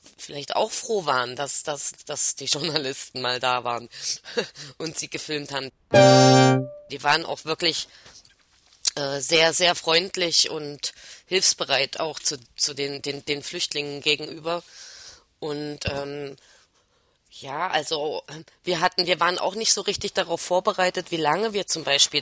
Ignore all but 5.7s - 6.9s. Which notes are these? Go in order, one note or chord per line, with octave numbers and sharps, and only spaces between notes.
C3 A#3 D5 G5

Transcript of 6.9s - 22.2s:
Die waren auch wirklich äh, sehr, sehr freundlich und hilfsbereit auch zu, zu den, den, den Flüchtlingen gegenüber. Und ähm, ja, also wir hatten, wir waren auch nicht so richtig darauf vorbereitet, wie lange wir zum Beispiel